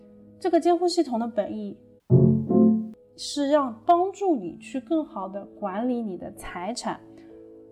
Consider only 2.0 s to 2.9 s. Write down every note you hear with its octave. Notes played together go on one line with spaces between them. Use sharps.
F#2 C#3 F3 A3
A2 F#3 A3 C4 F4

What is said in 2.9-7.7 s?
是让帮助你去更好的管理你的财产，